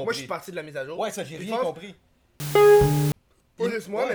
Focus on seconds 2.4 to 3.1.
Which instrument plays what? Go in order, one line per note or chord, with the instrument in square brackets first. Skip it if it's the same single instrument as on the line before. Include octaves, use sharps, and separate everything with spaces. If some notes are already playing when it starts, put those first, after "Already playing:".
Already playing: [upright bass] D3
[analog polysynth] G#4
[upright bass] D3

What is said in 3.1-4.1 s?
Pas juste moi, Ouais.